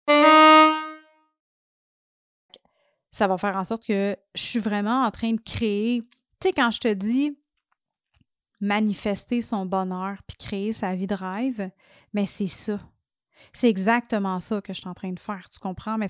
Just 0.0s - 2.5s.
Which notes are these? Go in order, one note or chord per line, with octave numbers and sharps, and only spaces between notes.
D4
D#4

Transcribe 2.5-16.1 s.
que ça va faire en sorte que je suis vraiment en train de créer. Tu sais, quand je te dis, manifester son bonheur puis créer sa vie de rêve, mais c'est ça. C'est exactement ça que je suis en train de faire, tu comprends? Mais